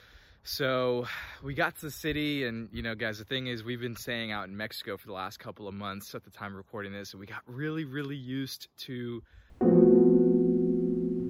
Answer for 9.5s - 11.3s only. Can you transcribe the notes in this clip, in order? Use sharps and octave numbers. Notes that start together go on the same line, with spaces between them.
F3 A3 B3 C4 F#4